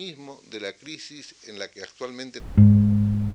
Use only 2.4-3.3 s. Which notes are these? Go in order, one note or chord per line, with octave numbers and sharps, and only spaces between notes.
G#2